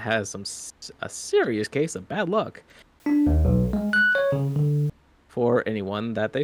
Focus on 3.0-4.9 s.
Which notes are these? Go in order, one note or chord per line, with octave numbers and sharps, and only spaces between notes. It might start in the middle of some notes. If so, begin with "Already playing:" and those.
D4
D#2
B1
G#3
F#6
C#5
C#3
D3